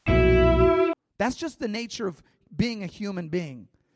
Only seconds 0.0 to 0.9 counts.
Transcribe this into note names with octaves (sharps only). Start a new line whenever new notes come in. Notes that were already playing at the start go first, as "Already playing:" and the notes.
B1 F2 A#2 E4 F#4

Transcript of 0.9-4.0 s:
That's just the nature of being a human being.